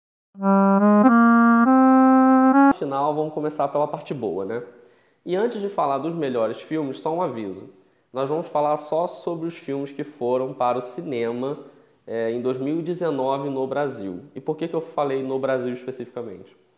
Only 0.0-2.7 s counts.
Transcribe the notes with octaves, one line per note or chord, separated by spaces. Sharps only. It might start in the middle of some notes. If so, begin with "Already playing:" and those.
G3
G#3
C4
A#3
C4
C#4